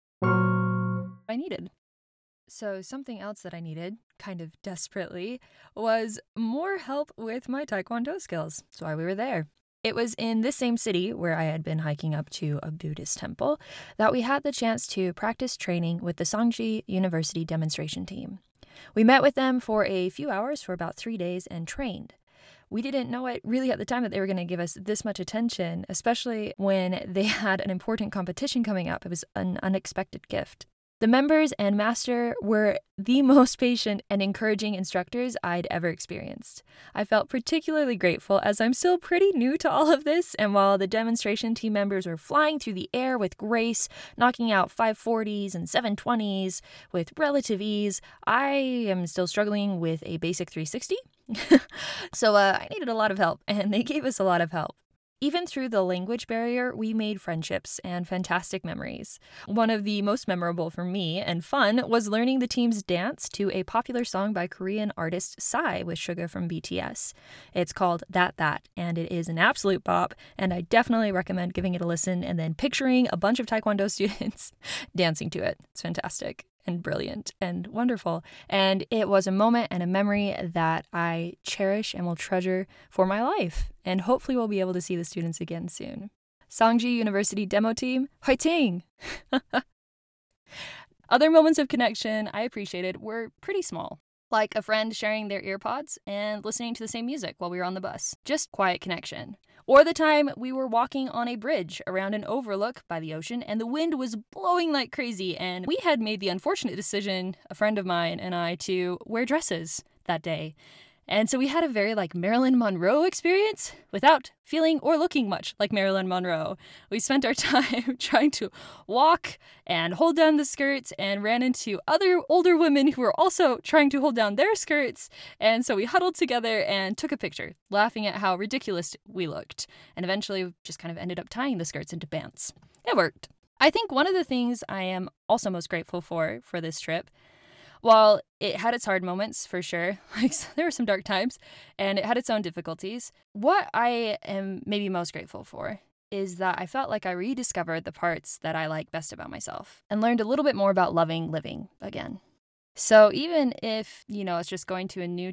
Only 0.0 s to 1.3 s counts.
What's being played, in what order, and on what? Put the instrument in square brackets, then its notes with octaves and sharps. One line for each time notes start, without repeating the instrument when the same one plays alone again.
[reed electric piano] A#2 F#3 C5 C#6 F6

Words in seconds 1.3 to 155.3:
I needed. So, something else that I needed, kind of desperately, was more help with my Taekwondo skills. That's why we were there. It was in this same city where I had been hiking up to a Buddhist temple that we had the chance to practice training with the Songji University demonstration team. We met with them for a few hours for about three days and trained. We didn't know it really at the time that they were going to give us this much attention, especially when they had an important competition coming up. It was an unexpected gift. The members and master were the most patient and encouraging instructors I'd ever experienced. I felt particularly grateful as I'm still pretty new to all of this, and while the demonstration team members were flying through the air with grace, knocking out 540s and 720s with relative ease, I am still struggling with a basic 360. so uh, I needed a lot of help, and they gave us a lot of help. Even through the language barrier, we made friendships and fantastic memories. One of the most memorable for me and fun was learning the team's dance to a popular song by Korean artist Psy with Suga from BTS. It's called That That, and it is an absolute bop, and I definitely recommend giving it a listen and then picturing a bunch of Taekwondo students dancing to it. It's fantastic and brilliant and wonderful. And it was a moment and a memory that I cherish and will treasure for my life. And hopefully, we'll be able to see the students again soon. Songji University demo team, fighting! Other moments of connection I appreciated were pretty small like a friend sharing their earpods and listening to the same music while we were on the bus. Just quiet connection. Or the time we were walking on a bridge around an overlook by the ocean and the wind was blowing like crazy, and we had made the unfortunate decision, a friend of mine and I, to wear dresses that day. And so we had a very like Marilyn Monroe experience without feeling or looking much like Marilyn Monroe. We spent our time trying to walk and hold down the skirts and ran into other older women who were also trying to hold down their skirts. And so we huddled together and took a picture, laughing at how ridiculous we looked. And eventually just kind of ended up tying the skirts into bands. It worked. I think one of the things I am also most grateful for for this trip while it had its hard moments for sure, like there were some dark times, and it had its own difficulties, what I am maybe most grateful for is that I felt like I rediscovered the parts that I like best about myself and learned a little bit more about loving living again. So even if, you know, it's just going to a new